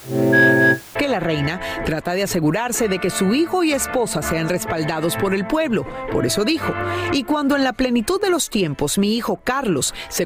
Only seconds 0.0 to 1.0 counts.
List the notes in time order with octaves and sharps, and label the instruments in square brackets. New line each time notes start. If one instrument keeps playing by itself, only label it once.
[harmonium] A2 C3
[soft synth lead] G#6